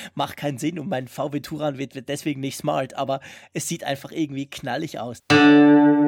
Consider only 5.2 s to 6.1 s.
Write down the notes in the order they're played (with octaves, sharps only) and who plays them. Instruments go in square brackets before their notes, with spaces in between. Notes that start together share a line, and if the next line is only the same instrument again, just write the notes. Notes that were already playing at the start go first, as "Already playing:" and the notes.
[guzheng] D3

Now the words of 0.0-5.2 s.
Macht keinen Sinn und mein VW Touran wird, wird deswegen nicht smart, aber es sieht einfach irgendwie knallig aus.